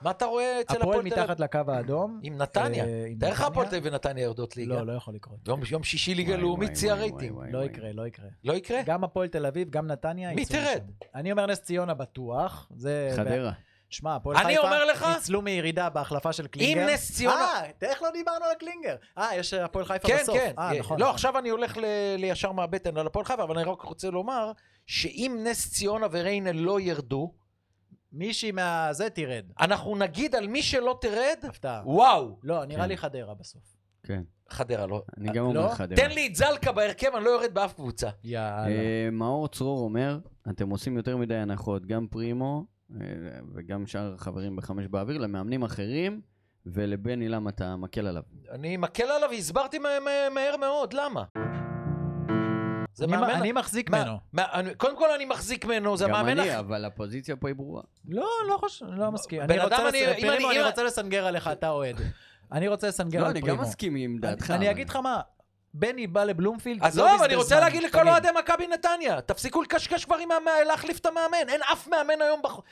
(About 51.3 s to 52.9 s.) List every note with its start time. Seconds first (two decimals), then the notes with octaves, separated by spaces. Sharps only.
51.35 A2
51.41 E2 A#2 D3 F3
51.85 E2 D3 F3
52.28 A2 C3 F3 A3 E4